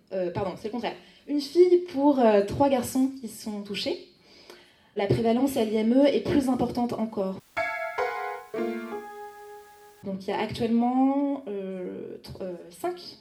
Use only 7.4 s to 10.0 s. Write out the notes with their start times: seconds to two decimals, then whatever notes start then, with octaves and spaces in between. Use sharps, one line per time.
7.57 E5 F5 A5 G#6 C#7
7.98 G#4 A#4 B4 F5 F#5 C6
8.54 A3 A#3 F4
8.92 G#4